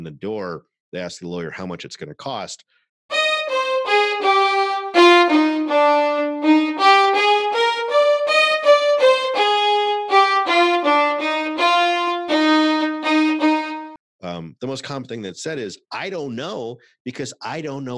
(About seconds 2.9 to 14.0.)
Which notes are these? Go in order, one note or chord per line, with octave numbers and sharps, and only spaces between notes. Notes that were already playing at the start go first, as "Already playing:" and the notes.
D#5
C5
G#4
G4
F4
D#4
D4
D#4
G4
G#4
A#4
D5
D#5
D5
C5
G#4
G4
F4
D4
D#4
F4
D#4
D#4
D#4